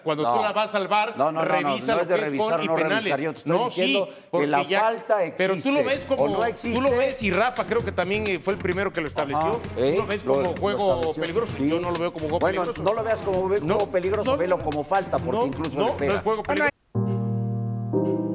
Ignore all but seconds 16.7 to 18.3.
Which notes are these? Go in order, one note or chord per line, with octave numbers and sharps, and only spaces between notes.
A#2 G3 A#3
E3 G3 C4 D#4 G4